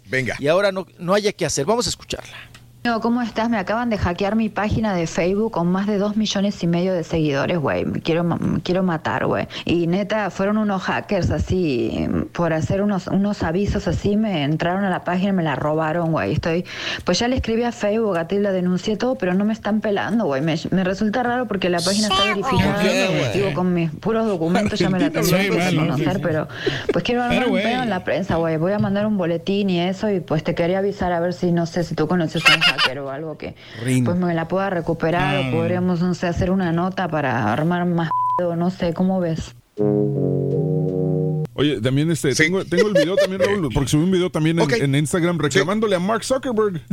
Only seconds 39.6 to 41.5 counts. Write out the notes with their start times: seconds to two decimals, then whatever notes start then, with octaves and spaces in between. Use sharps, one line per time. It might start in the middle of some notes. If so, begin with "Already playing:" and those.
39.79 G#2 C#3
40.16 F#2
40.53 D#3
40.90 D#3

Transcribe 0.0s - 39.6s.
Venga. Y ahora no, no haya que hacer. Vamos a escucharla. Amigo, ¿Cómo estás? Me acaban de hackear mi página de Facebook con más de dos millones y medio de seguidores, güey. Me quiero, me quiero matar, güey. Y neta, fueron unos hackers así, por hacer unos, unos avisos así, me entraron a la página y me la robaron, güey. Estoy, pues ya le escribí a Facebook, a ti la denuncié todo, pero no me están pelando, güey. Me, me resulta raro porque la página está verificada. Digo, con mis puros documentos ya me la lo que ¿no? Sí, sí. pero pues quiero Pero, armar un pedo en la prensa, güey. Voy a mandar un boletín y eso, y pues te quería avisar a ver si, no sé, si tú conoces a hacker o algo que Rin. pues me la pueda recuperar Ah. o podríamos, no sé, hacer una nota para armar más no sé, ¿cómo ves?